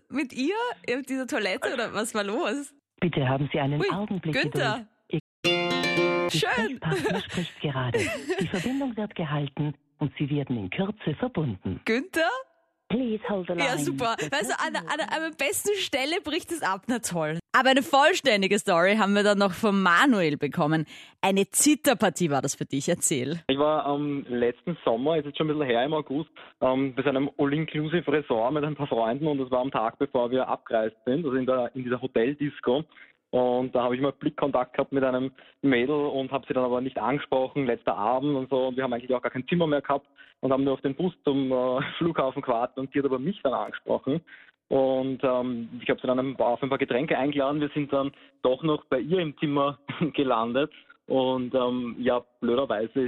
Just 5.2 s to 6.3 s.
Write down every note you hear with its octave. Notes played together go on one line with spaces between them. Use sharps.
F3 F5
C4
D5
F3